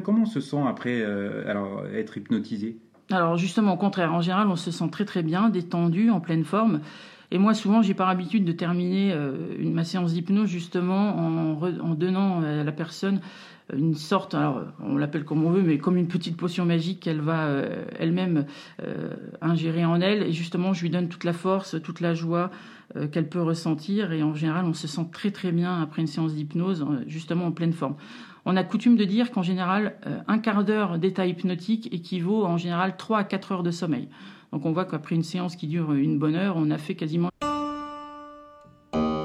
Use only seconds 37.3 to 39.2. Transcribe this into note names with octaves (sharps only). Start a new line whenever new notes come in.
D4
D#2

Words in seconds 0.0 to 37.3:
Comment on se sent après alors, être hypnotisé? Alors justement au contraire, en général on se sent très très bien, détendu, en pleine forme. Et moi, souvent, j'ai par habitude de terminer ma séance d'hypnose justement en, en, donnant à la personne une sorte, alors on l'appelle comme on veut, mais comme une petite potion magique qu'elle va euh, elle-même euh, ingérer en elle. Et justement, je lui donne toute la force, toute la joie euh, qu'elle peut ressentir. Et en général, on se sent très très bien après une séance d'hypnose, justement en pleine forme. On a coutume de dire qu'en général, un quart d'heure d'état hypnotique équivaut en général 3 à 4 heures de sommeil. Donc on voit qu'après une séance qui dure une bonne heure, on a fait quasiment